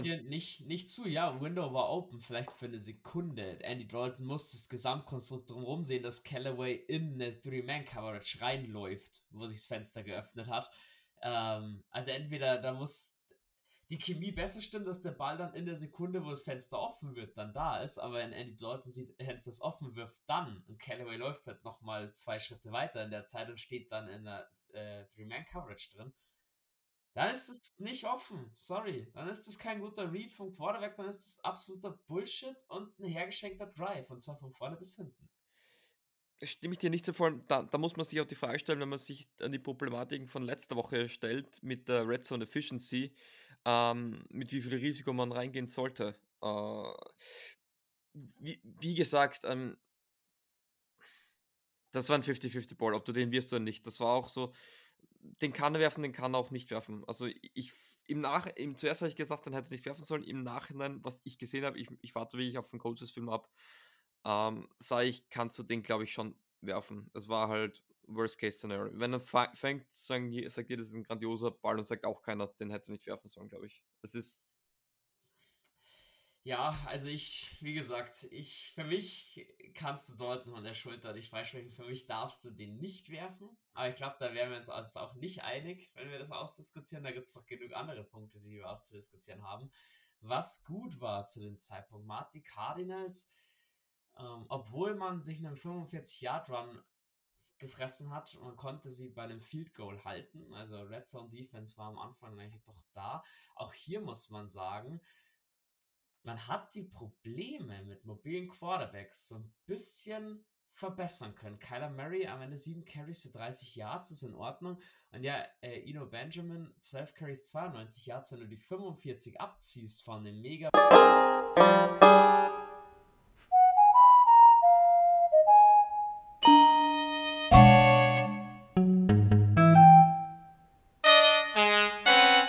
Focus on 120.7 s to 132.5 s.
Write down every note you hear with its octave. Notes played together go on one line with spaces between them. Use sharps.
G#4 D5
C4 C#4 E4 G#4 A#4
F3 G3
G3 D4 G#4
F#5
G#5
B5
A#5
F5
D#5
G#5
D4 D#5 A#5 F#7
B2 G#3 D4 C#5 F5 F#5 C#6
F#3
G#2
G#2
E3 E4
G5
D4 D5 D#5
G#3
C4 C#4 B4 F#5